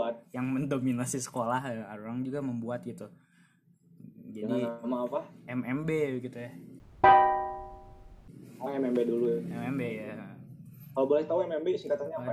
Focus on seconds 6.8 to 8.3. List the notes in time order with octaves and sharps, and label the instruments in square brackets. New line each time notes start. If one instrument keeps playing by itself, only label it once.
[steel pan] F#4 D#5 G5 B5